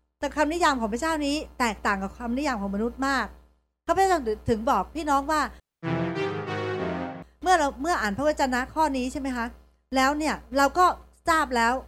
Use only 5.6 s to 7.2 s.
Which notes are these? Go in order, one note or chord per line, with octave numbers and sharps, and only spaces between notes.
F2 C3 E3
G#2 D#3 G4
G#2 D#3 F#4
F2 C3 D#3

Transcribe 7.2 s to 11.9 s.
เมื่อเราเมื่ออ่านพระวจนะข้อนี้ใช่ไหมคะแล้วเนี่ยเราก็ทราบแล้ว